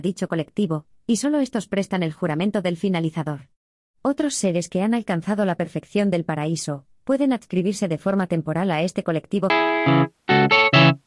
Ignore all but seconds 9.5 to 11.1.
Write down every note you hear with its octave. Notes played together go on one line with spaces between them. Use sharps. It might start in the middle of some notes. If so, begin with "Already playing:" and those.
Already playing: E4 G#4
C#3 E3
C#2 F#4 A4
A4 C#5
C#3 E3 C#5 E5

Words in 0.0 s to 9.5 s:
a dicho colectivo, y solo estos prestan el juramento del finalizador. Otros seres que han alcanzado la perfección del paraíso, pueden adscribirse de forma temporal a este colectivo